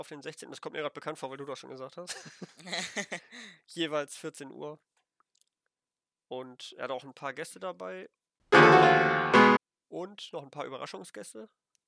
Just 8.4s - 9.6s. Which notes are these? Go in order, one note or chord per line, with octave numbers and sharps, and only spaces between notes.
D#2 D3 F3 G#4
A4
F#4
F4
B2 G#3 B3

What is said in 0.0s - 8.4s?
auf den 16. Das kommt mir gerade bekannt vor, weil du das schon gesagt hast. Jeweils 14 Uhr. Und er hat auch ein paar Gäste dabei